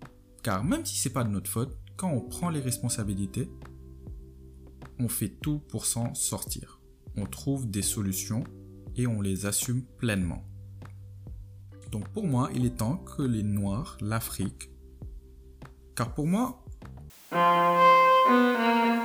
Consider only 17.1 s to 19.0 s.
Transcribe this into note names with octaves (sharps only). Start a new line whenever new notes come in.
F3
C5
B3
A#3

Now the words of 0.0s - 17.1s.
Car même si c'est pas de notre faute, quand on prend les responsabilités, on fait tout pour s'en sortir. On trouve des solutions et on les assume pleinement. Donc pour moi, il est temps que les Noirs, l'Afrique, car pour moi,